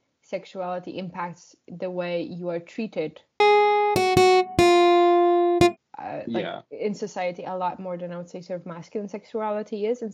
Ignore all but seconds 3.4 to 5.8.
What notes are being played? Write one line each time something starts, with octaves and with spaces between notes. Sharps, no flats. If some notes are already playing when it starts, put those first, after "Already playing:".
Already playing: G#4
F#4
F#4
F4
F4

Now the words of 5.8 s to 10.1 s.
uh, like Yeah. in society a lot more than I would say sort of masculine sexuality is and